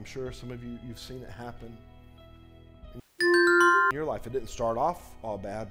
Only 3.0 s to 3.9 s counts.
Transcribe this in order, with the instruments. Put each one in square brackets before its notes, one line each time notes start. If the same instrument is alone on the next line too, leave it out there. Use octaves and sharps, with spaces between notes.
[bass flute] F4 [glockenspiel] A6
[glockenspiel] G6
F6
C6
[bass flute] G4